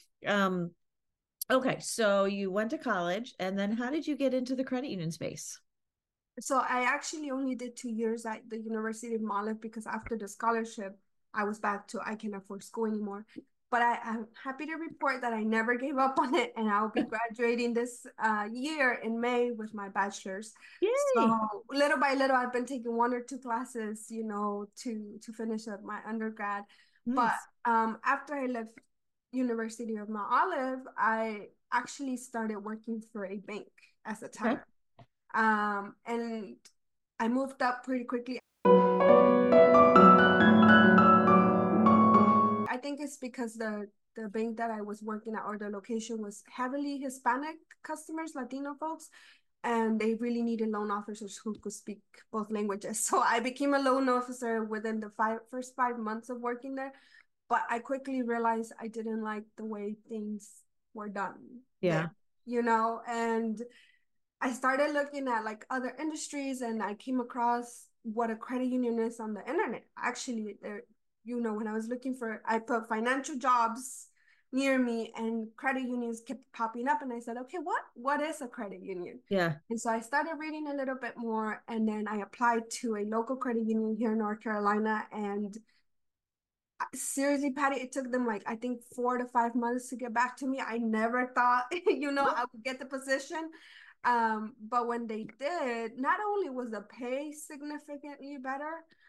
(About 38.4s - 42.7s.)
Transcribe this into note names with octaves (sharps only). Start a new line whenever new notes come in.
F#3 B4
C#5
B3 D5
B3 E5
D6
F#3 E6
F#6
A2 G#6
E6
F#6
F#3
E6
F#3 D6
A2
C#6
G#3 C#6